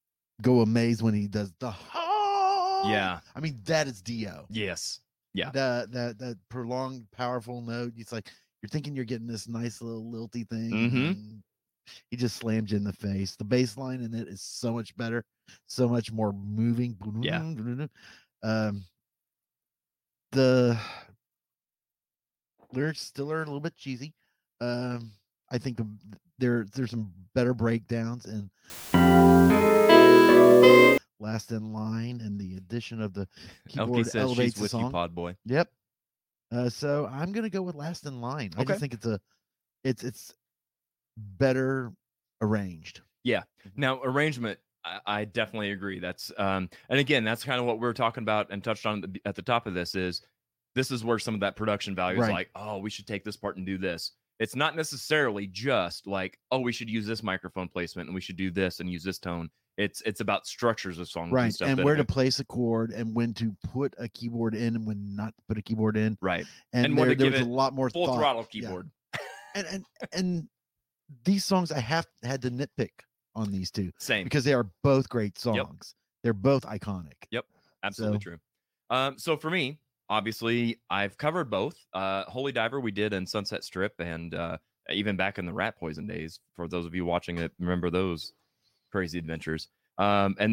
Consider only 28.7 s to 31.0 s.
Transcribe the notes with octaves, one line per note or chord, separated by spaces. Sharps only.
F2 G4 F5 B5
G#3 D#4 A4
B2 E4
B2 D5 C#6 D6
C#4 D#4 G#4 C5